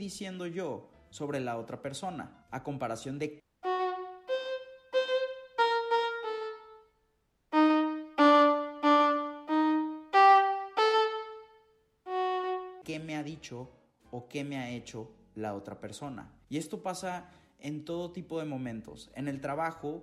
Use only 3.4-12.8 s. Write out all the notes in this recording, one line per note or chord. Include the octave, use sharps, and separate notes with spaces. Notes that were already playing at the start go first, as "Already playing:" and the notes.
F#4
C5
C5
A#4
A#4
A4
D#4
D4
D4
D#4
G4
A4
F#4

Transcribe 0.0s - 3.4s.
diciendo yo sobre la otra persona a comparación de